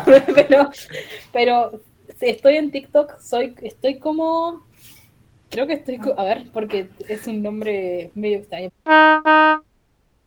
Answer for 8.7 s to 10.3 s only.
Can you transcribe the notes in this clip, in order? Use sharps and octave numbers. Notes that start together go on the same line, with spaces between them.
D#4
D#4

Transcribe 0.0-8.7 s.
pero, pero si estoy en TikTok, soy, estoy como, creo que estoy, a ver, porque es un nombre medio extraño.